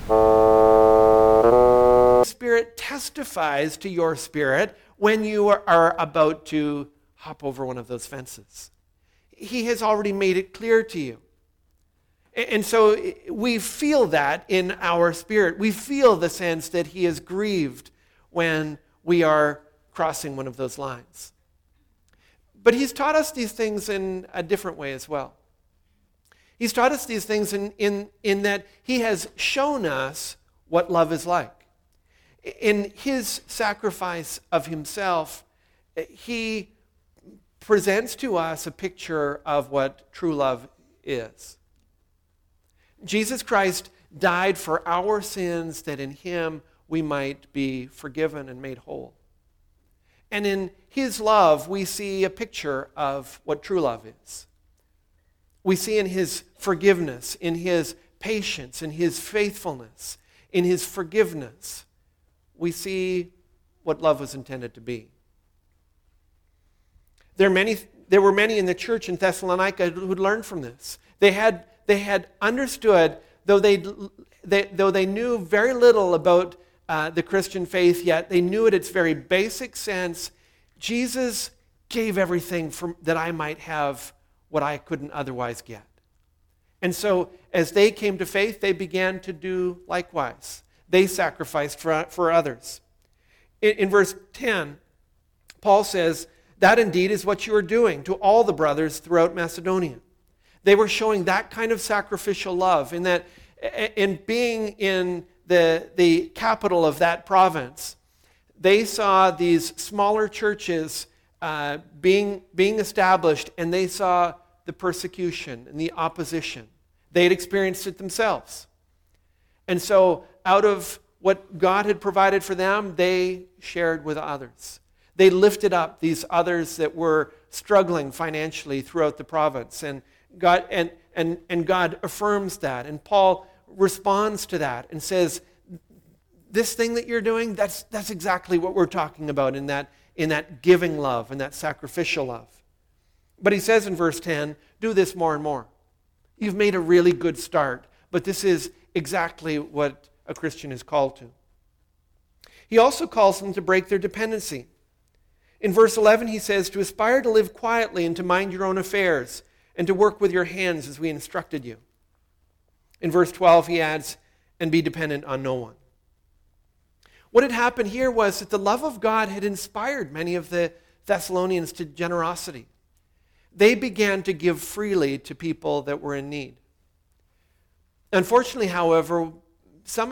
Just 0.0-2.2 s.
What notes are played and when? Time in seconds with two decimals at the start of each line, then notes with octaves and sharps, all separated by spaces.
0.10 A2
1.43 A#2
1.51 B2